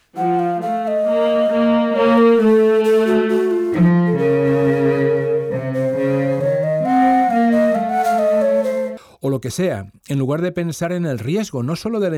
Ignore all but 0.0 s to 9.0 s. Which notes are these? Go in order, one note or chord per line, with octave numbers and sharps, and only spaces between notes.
F3 F#5
F5
A3 F5
F5
D#5
A#3
A#3
A#3 C#5
A#4
A3 A4
A4
F#4
F#4
F4
F3 D#4
A4
C#3 A#4
C3 C5
C5
C#3
D#3 C#5
D#5
C4 F#5
A#3 F5
D#5
A3 F5
F#5
F5
D#5
C#5
C5